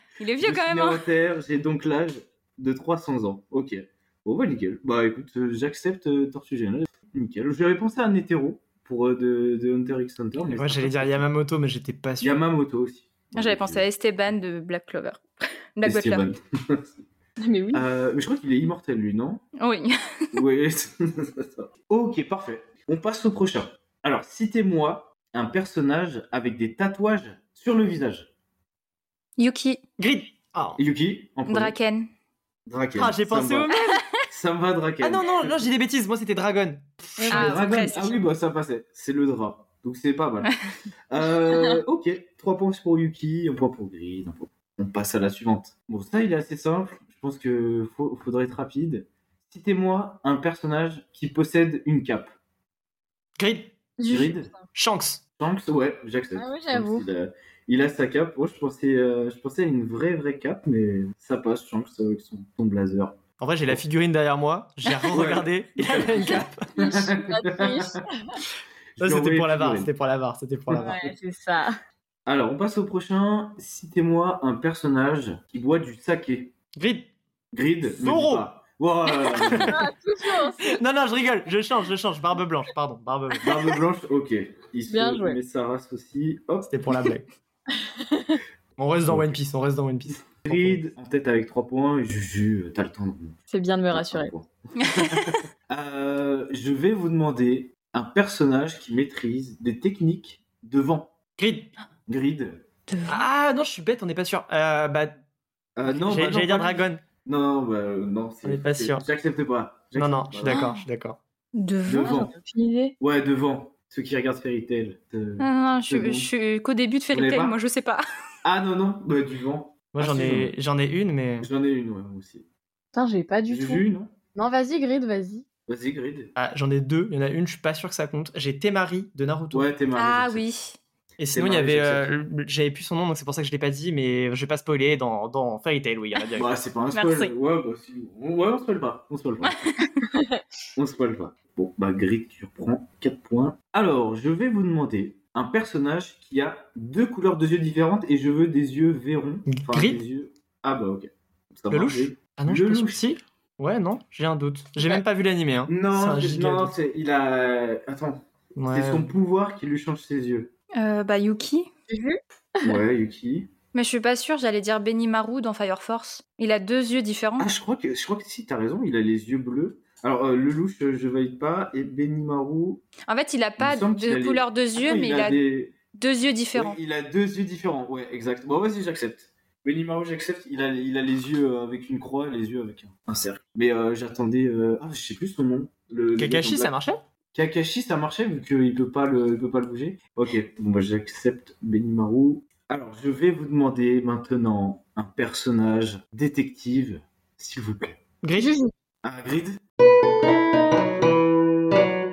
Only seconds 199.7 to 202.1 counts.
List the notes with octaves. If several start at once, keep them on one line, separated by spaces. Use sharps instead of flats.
B4
A4
D#4
E4
D#4
E3
F#3
E3
G3
F#3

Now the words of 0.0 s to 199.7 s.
Il est vieux Je quand même, hein. j'ai donc l'âge de 300 ans. Ok. Bon, bah nickel. Bah écoute, euh, j'accepte euh, Tortue Géniale. Nickel. J'avais pensé à un hétéro pour euh, de, de Hunter x Hunter. Mais Moi, j'allais dire. Yamamoto, mais j'étais pas sûr. Yamamoto aussi. J'avais pensé à Esteban de Black Clover. Black Butler. Esteban. Mais oui. Euh, mais je crois qu'il est immortel, lui, non? Oui. Oui. ok, parfait. On passe au prochain. Alors, citez-moi un personnage avec des tatouages sur le visage. Yuki, Grid. Ah, Yuki, en premier. Draken. Draken. Ah, j'ai pensé au même. Ça me va, Draken. Ah non, non, non, j'ai des bêtises. Moi, c'était Dragon. Ah, Le dragon. Ah oui, bah ça passait. C'est le drap. Donc c'est pas mal. euh, ok, 3 points pour Yuki, un point pour Grid. un point- On passe à la suivante. Bon, ça, il est assez simple. Je pense que faut, faudrait être rapide. Citez-moi un personnage qui possède une cape. Grid. Grid Shanks. Shanks, ouais, j'accepte. Ah oui, j'avoue. Il a, a sa cape. Moi, je pensais, euh, je pensais à une vraie, vraie cape, mais ça passe, Shanks, avec son, son blazer. En vrai, j'ai la figurine derrière moi. J'ai regardé. Il avait une cape. Ça, c'était pour la barre. C'était pour la barre. C'était pour la barre. Ouais, c'est ça. Alors, on passe au prochain. Citez-moi un personnage qui boit du saké. Grid. Grid. Zoro. pas. Voilà. Ah, Non, non, je rigole. Je change, je change. Barbe blanche. Pardon, barbe blanche. Barbe blanche, ok. Il se Bien joué. met sa race aussi. Hop. C'était pour la blague. On reste dans One Piece. On reste dans One Piece. Grid en tête avec 3 points. Juju, t'as le temps de. C'est bien de me rassurer. Euh, je vais vous demander un personnage qui maîtrise des techniques de vent. Grid. Grid. Ah non, je suis bête. On n'est pas sûr. Euh, bah, Euh, non, j'allais bah, j'allais dire Dragon. Non, non, bah, euh, non. c'est- On est pas c'est- sûr. J'accepte pas. Non, J'accepte non, pas. je suis d'accord. Je suis d'accord. Devant. Devant. Ouais, devant. Ceux qui regardent Fairy Tail. Euh, Non, non, je, suis qu'au début de Fairy Tail, moi je sais pas. Ah non, non, bah, du vent. Moi, Ah, j'en ai, j'en ai une, mais. J'en ai une, ouais, moi aussi. Putain, j'ai pas du J'ai tout. vu, non? Non, vas-y, Grid, vas-y. Vas-y, Grid. Ah, j'en ai deux. Il y en a une, je suis pas sûr que ça compte. J'ai Temari de Naruto. Ouais, t'es marrant. Ah oui. Et sinon, il y avait. euh, J'avais plus son nom, donc c'est pour ça que je l'ai pas dit, mais je vais pas spoiler dans, dans Fairy Tail, oui, il y en a bien. Ouais, c'est pas un spoil. Merci. Ouais, bah, si. Ouais, on spoil pas. On spoil pas. on spoil pas. Bon, bah, Grid, tu reprends 4 points. Alors, je vais vous demander un personnage qui a deux couleurs de yeux différentes et je veux des yeux verrons. Enfin, Grid des yeux. Ah, bah, ok. Ça Le louche Ah non, je Le pas sûr. louche. Si Ouais, non, j'ai un doute. J'ai Ouais. même pas vu l'animé, hein. Non, non, il a. Attends, Ouais. c'est son pouvoir qui lui change ses yeux. Euh, bah Yuki. J'ai vu Ouais, Yuki. Mais je suis pas sûre, j'allais dire Benimaru dans Fire Force. Il a deux yeux différents. Ah, je crois que, je crois que si, t'as raison, il a les yeux bleus. Alors, euh, le louche, euh, je valide pas, et Benimaru. En fait, il a pas a de les- couleur de yeux, Ah, mais il a des. deux yeux différents. Il a deux yeux différents, ouais, exact. Bon, vas-y, j'accepte. Benimaru, j'accepte. Il a, il a les yeux euh, avec une croix et les yeux avec un, un cercle. Mais euh, j'attendais. euh, Ah, je sais plus son nom. Le, Kakashi, ça marchait? Kakashi, ça marchait vu qu'il peut pas le, il peut pas le bouger? Ok, bon bah j'accepte Benimaru. Alors je vais vous demander maintenant un personnage détective, s'il vous plaît. Grid. Ah Grid?